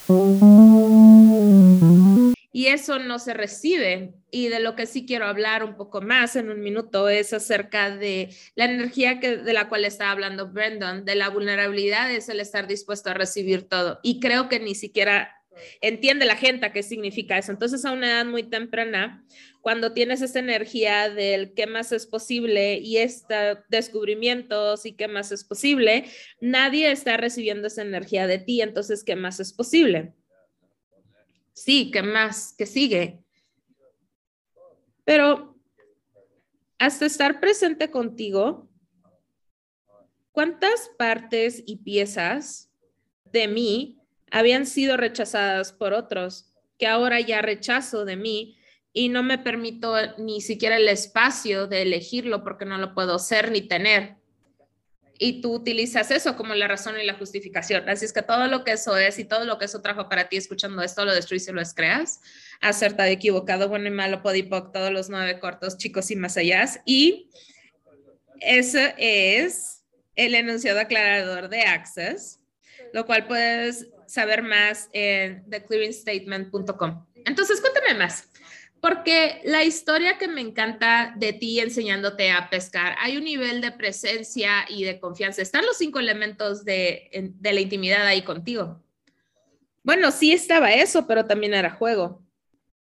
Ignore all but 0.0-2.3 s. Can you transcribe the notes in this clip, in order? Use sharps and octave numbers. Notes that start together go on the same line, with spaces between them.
F#3
G3
G#3
A3
G#3
G3
F#3
E3
F3
F#3
G3
B3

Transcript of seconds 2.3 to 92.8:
Y eso no se recibe. Y de lo que sí quiero hablar un poco más en un minuto es acerca de la energía que, de la cual está hablando Brendan, de la vulnerabilidad, es el estar dispuesto a recibir todo. Y creo que ni siquiera entiende la gente qué significa eso. Entonces, a una edad muy temprana, cuando tienes esta energía del qué más es posible y estos descubrimientos y qué más es posible, nadie está recibiendo esa energía de ti. Entonces, ¿qué más es posible? Sí, ¿qué más? ¿Qué sigue? Pero hasta estar presente contigo, ¿cuántas partes y piezas de mí habían sido rechazadas por otros, que ahora ya rechazo de mí y no me permito ni siquiera el espacio de elegirlo porque no lo puedo ser ni tener. Y tú utilizas eso como la razón y la justificación. Así es que todo lo que eso es y todo lo que eso trajo para ti escuchando esto, lo destruyes y lo descreas. Acertado, equivocado, bueno y malo, podipoc, todos los nueve cortos, chicos y más allá. Y ese es el enunciado aclarador de Access, lo cual puedes saber más en theclearingstatement.com. Entonces, cuéntame más, porque la historia que me encanta de ti enseñándote a pescar, hay un nivel de presencia y de confianza. Están los cinco elementos de, la intimidad ahí contigo. Bueno, sí estaba eso, pero también era juego.